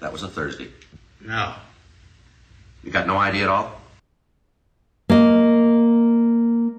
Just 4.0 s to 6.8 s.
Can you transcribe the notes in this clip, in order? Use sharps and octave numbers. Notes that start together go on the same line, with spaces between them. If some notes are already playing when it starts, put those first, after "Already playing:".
A#3 D#5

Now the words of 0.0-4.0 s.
That was a Thursday. No, You got no idea at all?